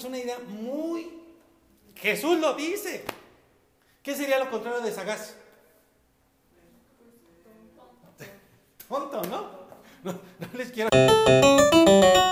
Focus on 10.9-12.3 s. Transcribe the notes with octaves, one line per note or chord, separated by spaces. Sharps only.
C3
A4
C3
C#4
D5
E4
G3
F#3
F#4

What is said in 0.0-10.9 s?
una idea muy... Jesús lo dice. ¿Qué sería lo contrario de sagaz? Tonto, ¿no? ¿no? les quiero